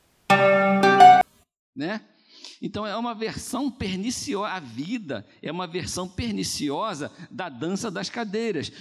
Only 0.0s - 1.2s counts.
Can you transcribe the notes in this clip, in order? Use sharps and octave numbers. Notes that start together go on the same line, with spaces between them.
G3
G4
F#5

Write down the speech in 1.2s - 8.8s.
né? Então é uma versão perniciosa, a vida é uma versão perniciosa da dança das cadeiras,